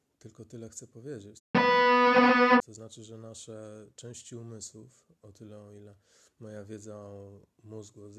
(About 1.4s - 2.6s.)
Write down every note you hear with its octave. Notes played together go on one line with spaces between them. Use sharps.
B3 B4